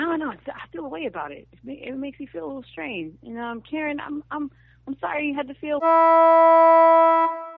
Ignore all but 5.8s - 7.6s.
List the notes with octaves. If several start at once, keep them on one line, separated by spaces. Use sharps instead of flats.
E4 E5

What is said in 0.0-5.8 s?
don't know. I feel- a way about it. It, ma- it makes me feel a little strange. You know, um, Karen, I'm I'm I'm sorry you had to feel